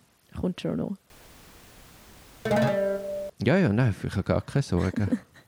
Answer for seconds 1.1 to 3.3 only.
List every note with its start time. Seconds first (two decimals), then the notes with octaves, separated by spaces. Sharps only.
2.45 A3
2.51 G#3
2.56 A3
2.62 C#3
2.67 G3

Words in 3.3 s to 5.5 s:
Ja, ja, nein, ich habe gar keine Sorgen.